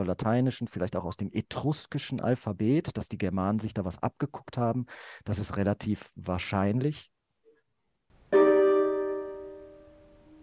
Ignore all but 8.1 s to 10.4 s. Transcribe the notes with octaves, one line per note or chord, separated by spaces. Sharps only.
D#4 G4 D5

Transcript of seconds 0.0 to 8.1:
lateinischen, vielleicht auch aus dem etruskischen Alphabet, dass die Germanen sich da was abgeguckt haben. Das ist relativ wahrscheinlich.